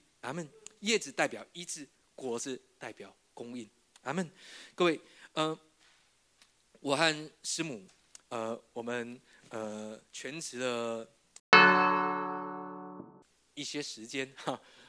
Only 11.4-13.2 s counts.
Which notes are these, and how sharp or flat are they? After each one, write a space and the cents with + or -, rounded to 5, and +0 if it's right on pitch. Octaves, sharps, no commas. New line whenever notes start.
D3 +0 F#3 +0 A4 -25